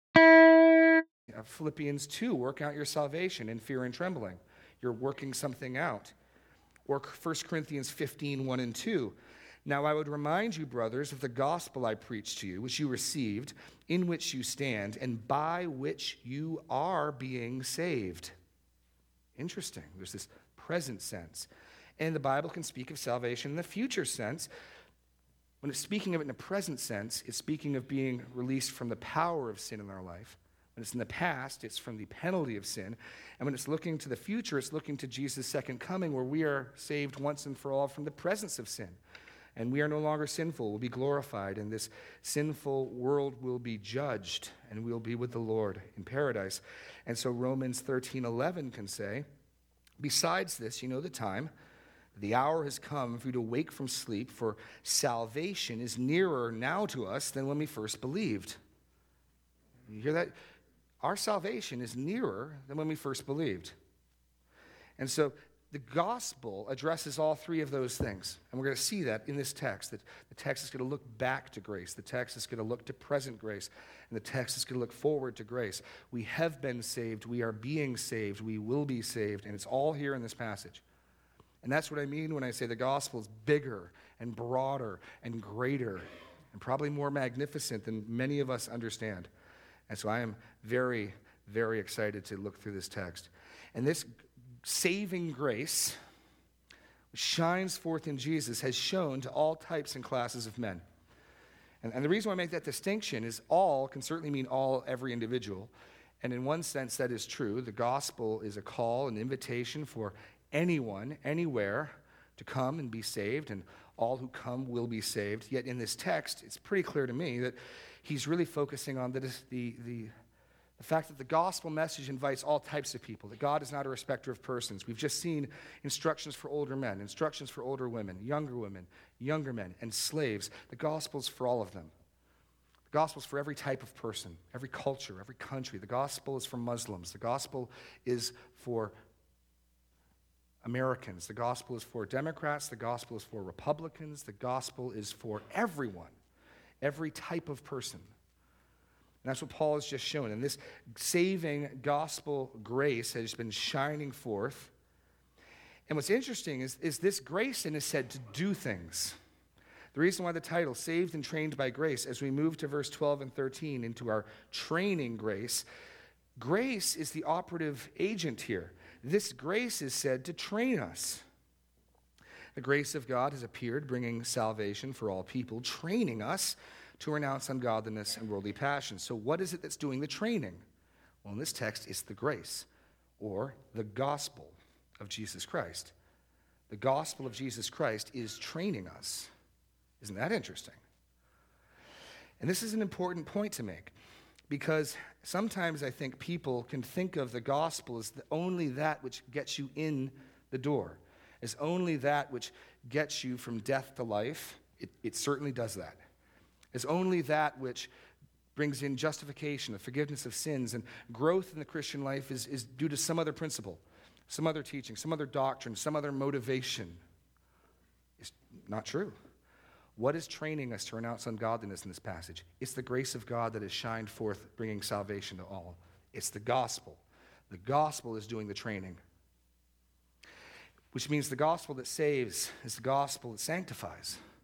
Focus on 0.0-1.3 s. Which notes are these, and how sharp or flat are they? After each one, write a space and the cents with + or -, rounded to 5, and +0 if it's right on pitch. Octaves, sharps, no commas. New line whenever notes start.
E4 -25